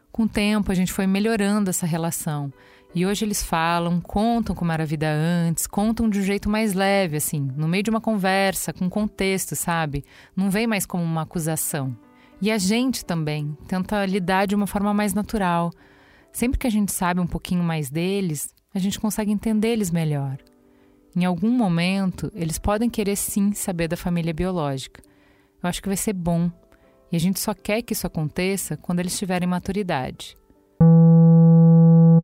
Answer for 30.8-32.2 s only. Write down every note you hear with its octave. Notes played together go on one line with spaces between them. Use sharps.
E3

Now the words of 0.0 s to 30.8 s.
Com o tempo, a gente foi melhorando essa relação. E hoje eles falam, contam como era a vida antes, contam de um jeito mais leve, assim, no meio de uma conversa, com contexto, sabe? Não vem mais como uma acusação. E a gente também tenta lidar de uma forma mais natural. Sempre que a gente sabe um pouquinho mais deles, a gente consegue entender eles melhor. Em algum momento, eles podem querer sim saber da família biológica. Eu acho que vai ser bom. E a gente só quer que isso aconteça quando eles tiverem maturidade.